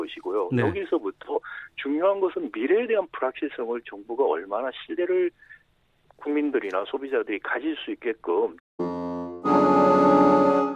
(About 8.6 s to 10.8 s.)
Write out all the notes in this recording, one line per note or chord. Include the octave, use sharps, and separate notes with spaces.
F2
G1 F#3 C#4 D4 G#4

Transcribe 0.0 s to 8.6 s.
것이고요. 네. 여기서부터 중요한 것은 미래에 대한 불확실성을 정부가 얼마나 신뢰를 국민들이나 소비자들이 가질 수 있게끔